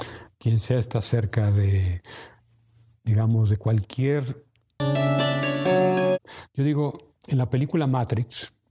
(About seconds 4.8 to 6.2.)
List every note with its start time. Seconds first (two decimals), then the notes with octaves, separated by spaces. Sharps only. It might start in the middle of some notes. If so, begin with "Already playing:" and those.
Already playing: C#3 D4 D5
4.95 E5
5.19 D4 D5
5.43 C#5
5.65 F#3 C#5
5.97 G#5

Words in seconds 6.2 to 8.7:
Yo digo, en la película Matrix,